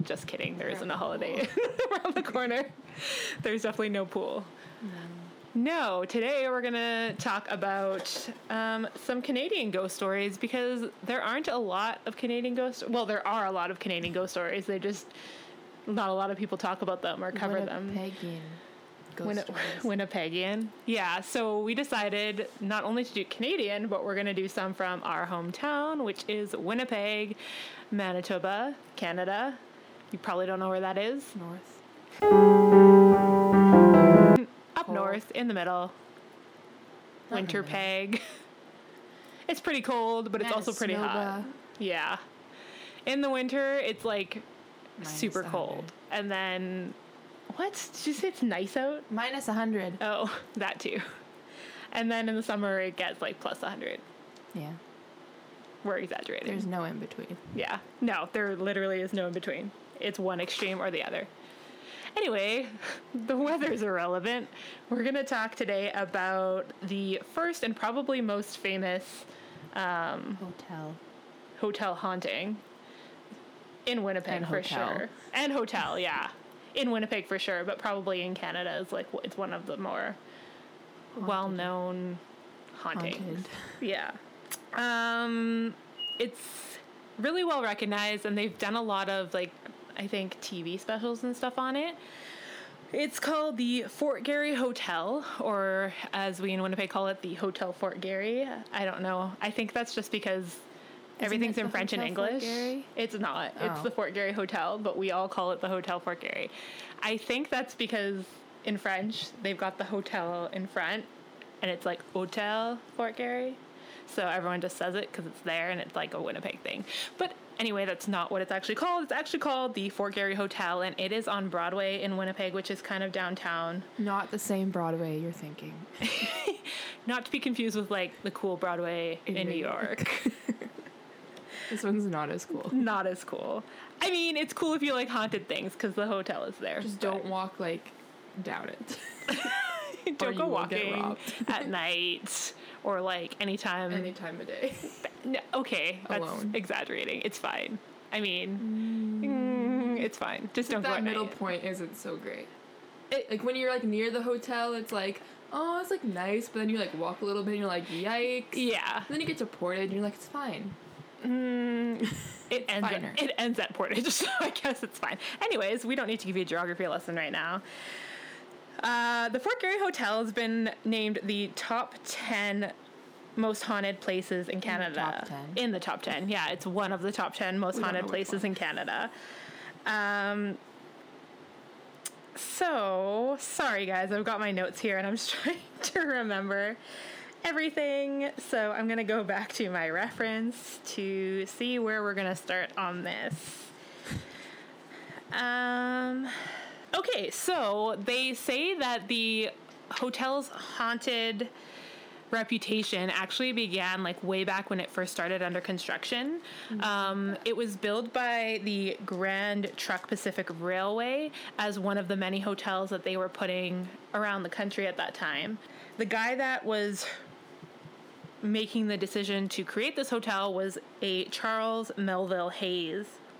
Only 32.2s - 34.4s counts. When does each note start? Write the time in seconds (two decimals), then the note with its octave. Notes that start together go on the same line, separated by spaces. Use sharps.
32.22 G#4
32.31 G3 G4
32.72 G3 G4
33.12 G3 G4
33.52 G3 G4
33.73 F3 F4
33.93 E3 E4
34.14 G#3